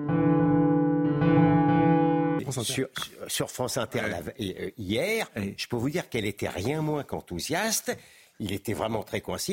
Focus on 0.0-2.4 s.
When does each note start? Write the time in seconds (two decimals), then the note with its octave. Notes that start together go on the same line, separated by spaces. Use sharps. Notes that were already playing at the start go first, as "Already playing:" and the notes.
Already playing: D3
0.09 E3
0.25 D3
0.40 E3
1.04 D3
1.21 E3
1.37 E3
1.68 E3